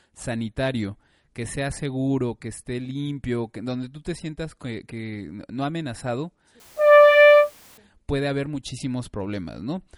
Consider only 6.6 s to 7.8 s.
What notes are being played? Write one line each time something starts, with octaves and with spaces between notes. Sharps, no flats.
D5